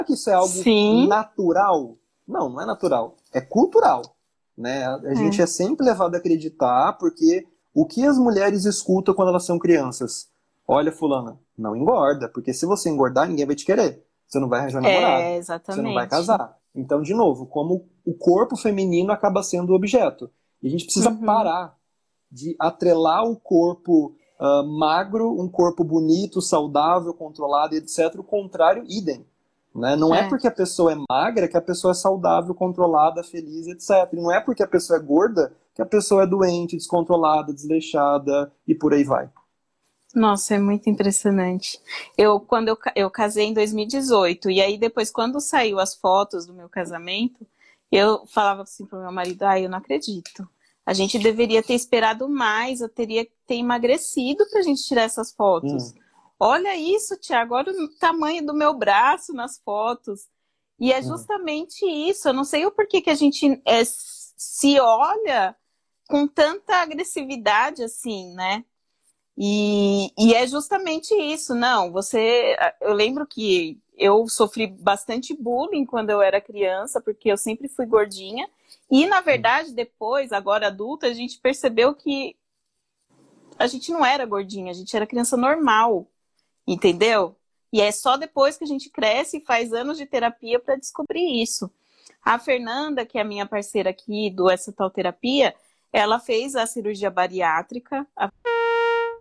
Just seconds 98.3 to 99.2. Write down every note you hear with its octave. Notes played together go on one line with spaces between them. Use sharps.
A#4